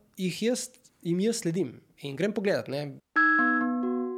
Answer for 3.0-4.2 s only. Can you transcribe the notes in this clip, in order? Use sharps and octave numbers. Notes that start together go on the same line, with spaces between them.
D#4 E6 G#6
B3
B3
F#4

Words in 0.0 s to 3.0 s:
jih jaz, jim jaz sledim in grem pogledat, ne,